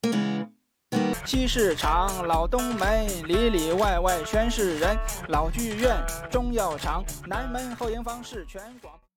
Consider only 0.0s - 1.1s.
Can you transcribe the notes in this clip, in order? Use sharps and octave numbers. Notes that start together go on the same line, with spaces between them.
A#3
C#3 E3 G#3 B3
D#3 G3 A#3 B3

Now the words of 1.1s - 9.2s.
西市场、老东门，里里外外全是人。老剧院、中药厂，南门后营房是全广。